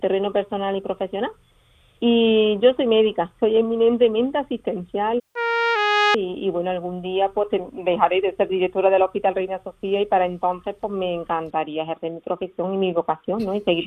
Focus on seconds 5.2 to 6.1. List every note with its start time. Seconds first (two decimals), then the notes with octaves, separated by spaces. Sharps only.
5.37 A#4
5.76 G#4